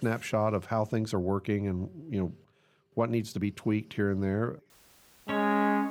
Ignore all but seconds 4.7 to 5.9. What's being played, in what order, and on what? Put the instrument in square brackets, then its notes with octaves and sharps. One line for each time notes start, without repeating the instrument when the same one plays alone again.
[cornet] G#3 [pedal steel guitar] C#4 C#5